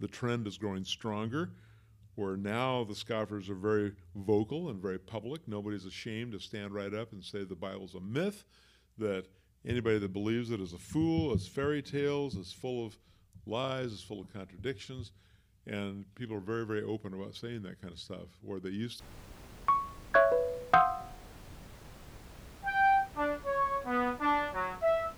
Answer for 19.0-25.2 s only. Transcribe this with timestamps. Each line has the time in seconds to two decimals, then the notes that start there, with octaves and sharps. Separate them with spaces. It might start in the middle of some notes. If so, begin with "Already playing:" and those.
19.68 C#6
20.14 C#5 E5 C#6 F#6 G#6
20.32 B4
20.73 F5 F#5 C6 D#6 E6 G6
22.65 G5
23.16 D4
23.45 C#5
23.86 B3
24.20 D4
24.53 F#3
24.82 E5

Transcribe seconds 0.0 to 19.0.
The trend is growing stronger, where now the scoffers are very vocal and very public. Nobody's ashamed to stand right up and say the Bible's a myth, that anybody that believes it is a fool, is fairy tales, is full of lies, is full of contradictions. And people are very, very open about saying that kind of stuff, where they used